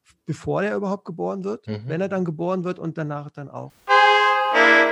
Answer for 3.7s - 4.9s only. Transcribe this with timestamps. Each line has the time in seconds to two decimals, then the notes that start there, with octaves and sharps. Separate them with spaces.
3.90 G#4 C5
4.54 A#3 D4 E4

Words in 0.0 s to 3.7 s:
bevor er überhaupt geboren wird, Mhm. wenn er dann geboren wird und danach dann auch.